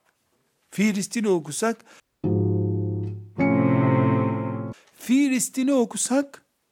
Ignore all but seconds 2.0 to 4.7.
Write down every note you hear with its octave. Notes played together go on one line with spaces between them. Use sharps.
G#2 F3 F#4
A2 C3 F3 C#4 C#7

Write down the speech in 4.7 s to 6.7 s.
Filistin'i okusak